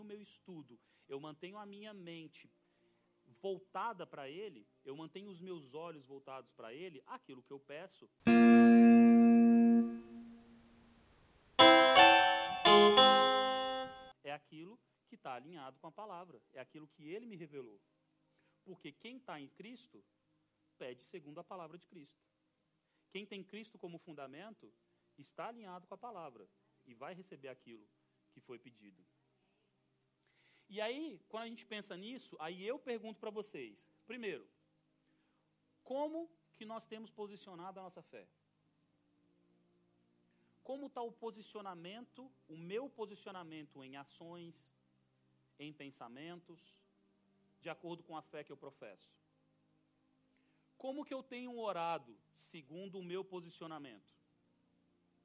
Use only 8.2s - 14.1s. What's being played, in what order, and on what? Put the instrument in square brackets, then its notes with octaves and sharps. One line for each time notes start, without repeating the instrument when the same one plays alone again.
[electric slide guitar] A#3 F4
[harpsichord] C4 E4 C5
C#5 F#5 G5 A5
G#3 F4
C4